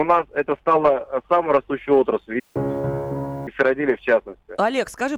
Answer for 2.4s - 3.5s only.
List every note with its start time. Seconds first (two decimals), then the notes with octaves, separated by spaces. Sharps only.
2.56 C#2 G#3 C#4
2.83 C#2
3.11 C#3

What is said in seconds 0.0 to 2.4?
нас это стало самой растущей отраслью,